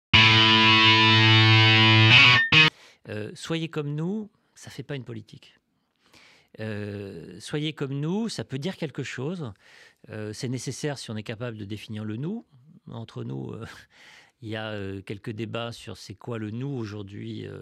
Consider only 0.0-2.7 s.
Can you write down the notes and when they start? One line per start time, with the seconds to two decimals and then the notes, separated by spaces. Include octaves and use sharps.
0.15 A2
2.10 B2
2.17 C#3
2.24 B2
2.53 D#3